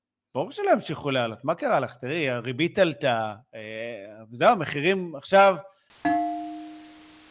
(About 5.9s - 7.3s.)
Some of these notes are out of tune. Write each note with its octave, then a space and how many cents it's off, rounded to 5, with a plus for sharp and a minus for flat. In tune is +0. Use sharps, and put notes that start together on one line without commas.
D#4 -10 F5 +0